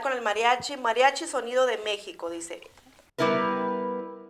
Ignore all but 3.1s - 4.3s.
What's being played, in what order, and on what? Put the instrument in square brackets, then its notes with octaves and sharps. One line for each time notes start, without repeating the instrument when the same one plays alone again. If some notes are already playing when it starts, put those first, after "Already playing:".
[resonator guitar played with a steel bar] G3 B3 E4 A#4 B4